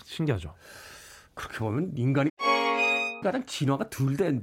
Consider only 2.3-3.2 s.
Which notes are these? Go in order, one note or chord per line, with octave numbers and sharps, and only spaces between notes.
A#3 C#4 G#4 C#6
D#6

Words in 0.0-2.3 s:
신기하죠. 그렇게 보면 인간이